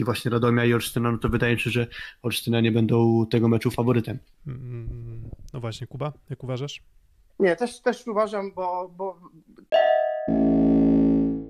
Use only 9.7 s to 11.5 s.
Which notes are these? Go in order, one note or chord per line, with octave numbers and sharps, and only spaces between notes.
D#5 E5 F#5
A1